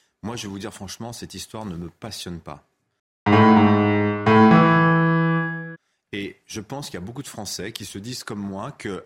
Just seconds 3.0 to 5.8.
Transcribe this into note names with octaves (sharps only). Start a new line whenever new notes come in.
G#2
A2
G#2
A2
E3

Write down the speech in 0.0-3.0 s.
moi, je vais vous dire franchement, cette histoire ne me passionne pas.